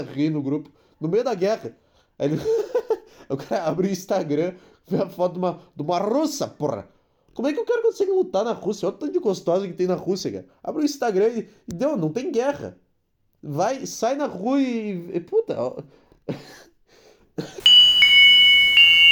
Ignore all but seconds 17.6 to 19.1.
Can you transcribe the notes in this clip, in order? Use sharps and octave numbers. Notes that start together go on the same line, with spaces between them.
F#7
C#7
F7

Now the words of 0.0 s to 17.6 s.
a rir no grupo. No meio da guerra. Aí ele... o cara abre o Instagram. Vê a foto de uma, de uma russa, porra. Como é que o cara consegue lutar na Rússia? Olha o tanto de gostosa que tem na Rússia, cara. Abre o Instagram e, e deu, não tem guerra. Vai, sai na rua e. e puta.